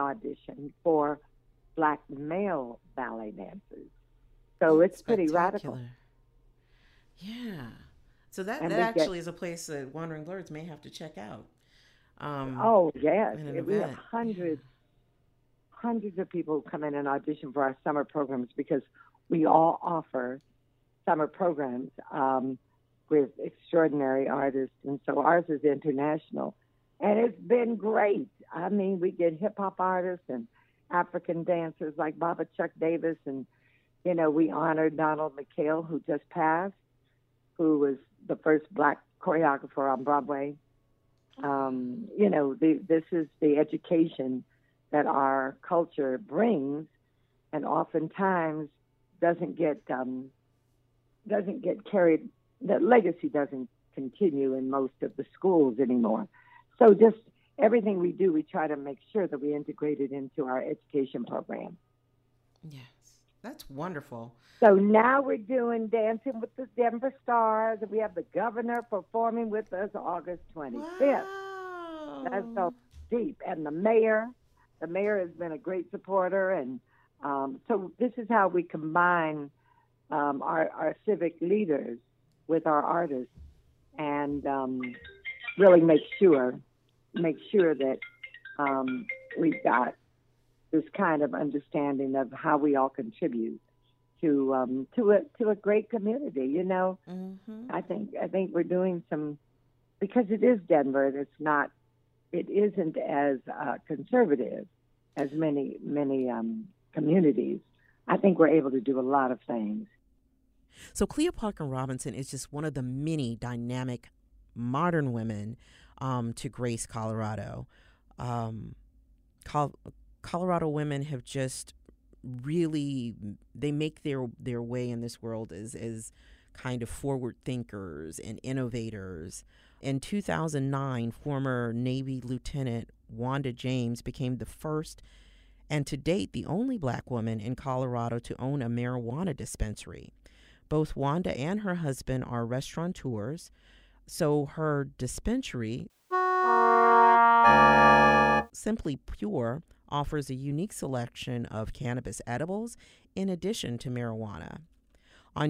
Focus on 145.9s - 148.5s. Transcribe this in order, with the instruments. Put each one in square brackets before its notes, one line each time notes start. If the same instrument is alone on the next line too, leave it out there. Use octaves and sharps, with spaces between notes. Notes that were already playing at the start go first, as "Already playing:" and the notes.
[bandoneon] F#4
[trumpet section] A#3
[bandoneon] D2 D5 G#5